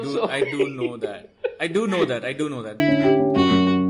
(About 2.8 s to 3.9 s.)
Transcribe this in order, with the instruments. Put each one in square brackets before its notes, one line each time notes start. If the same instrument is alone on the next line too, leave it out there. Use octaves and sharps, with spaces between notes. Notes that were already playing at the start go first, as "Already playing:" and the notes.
Already playing: [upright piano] D3 [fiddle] E4
[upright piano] C#4
G4
C#4
[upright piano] F#2 [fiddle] F#4
[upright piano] F#2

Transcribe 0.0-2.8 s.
also. I do, I do know that. I do know that. I do know that.